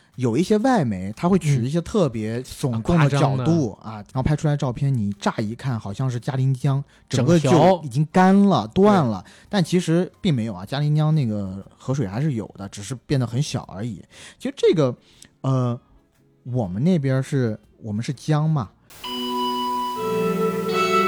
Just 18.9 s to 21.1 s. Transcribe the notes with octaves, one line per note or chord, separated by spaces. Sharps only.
B3 F#4 B5
A#2 F3 G3 A4 E5
G3 F#4 E5 F#5